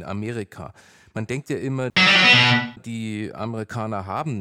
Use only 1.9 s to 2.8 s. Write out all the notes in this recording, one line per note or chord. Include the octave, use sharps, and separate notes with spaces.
F#3
G3
F#3
B3
B2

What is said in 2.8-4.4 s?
die Amerikaner haben